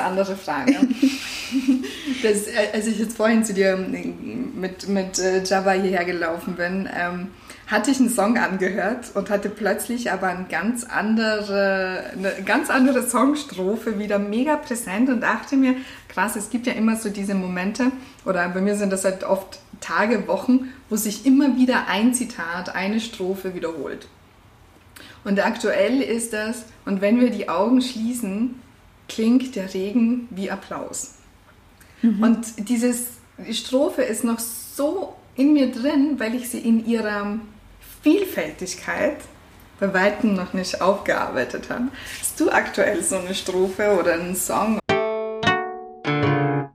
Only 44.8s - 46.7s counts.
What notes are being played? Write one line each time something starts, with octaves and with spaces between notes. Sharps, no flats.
A3 G4
A#3 F#4
A#2 D3
C#3 F4